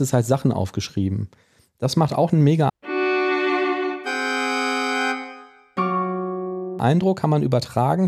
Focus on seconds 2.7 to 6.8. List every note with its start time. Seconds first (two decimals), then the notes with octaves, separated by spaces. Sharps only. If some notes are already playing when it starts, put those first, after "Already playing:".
2.86 D4 F#4
4.05 C4 G#4 F#5 G5 D#6 G6
5.77 F#3 F4 C#6 D6 F6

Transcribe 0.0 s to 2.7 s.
Zeit Sachen aufgeschrieben. Das macht auch einen mega